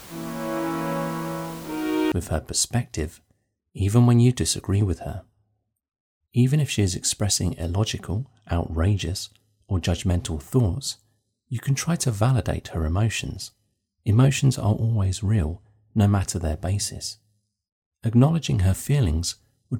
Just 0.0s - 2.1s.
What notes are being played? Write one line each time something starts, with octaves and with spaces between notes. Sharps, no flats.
E3 A#3 C#4
D#4 F#4 A#4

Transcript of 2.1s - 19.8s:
with her perspective, even when you disagree with her. Even if she is expressing illogical, outrageous, or judgmental thoughts, you can try to validate her emotions. Emotions are always real, no matter their basis. Acknowledging her feelings would